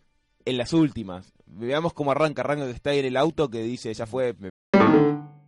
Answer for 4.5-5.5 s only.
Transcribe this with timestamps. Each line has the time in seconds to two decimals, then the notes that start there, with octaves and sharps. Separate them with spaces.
4.74 G3
4.80 A2
4.87 D#3
4.93 D3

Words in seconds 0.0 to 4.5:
en las últimas. Veamos cómo arranca, arranca que está ahí en el auto que dice, ya fue, me,